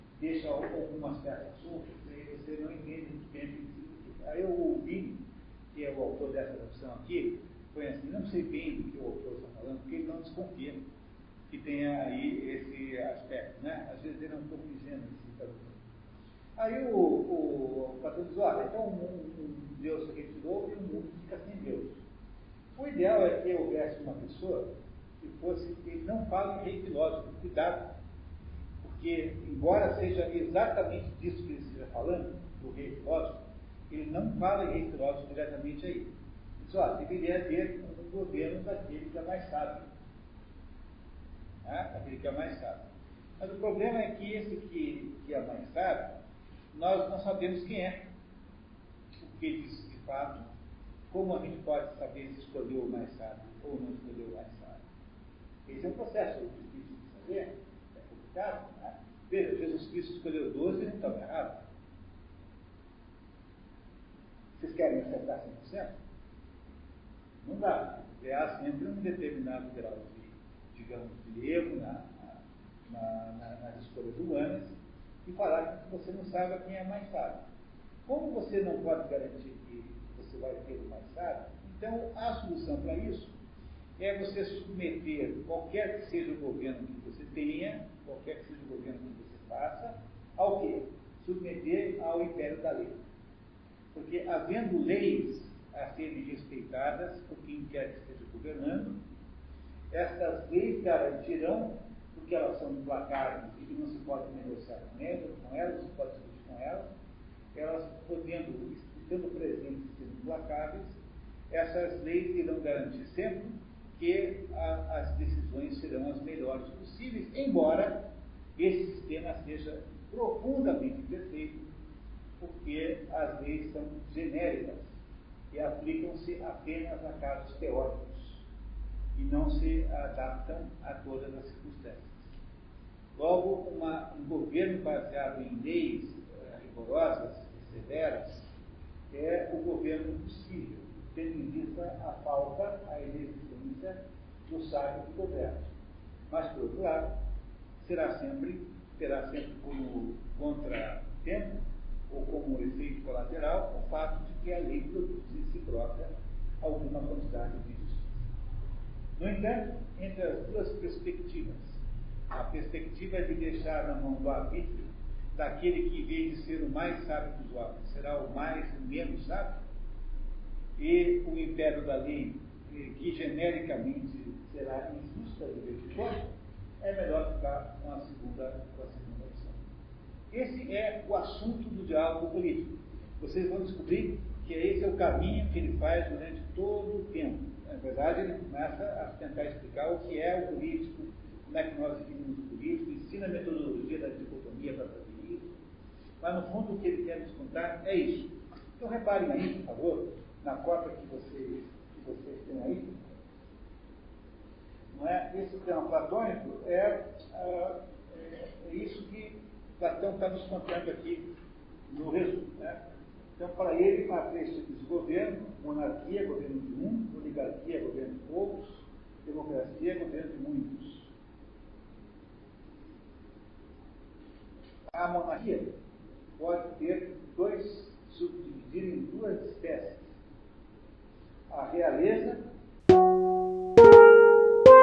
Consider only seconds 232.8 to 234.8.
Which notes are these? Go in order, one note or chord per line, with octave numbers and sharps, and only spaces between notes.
F#4
A#4
G#4
A#4
C5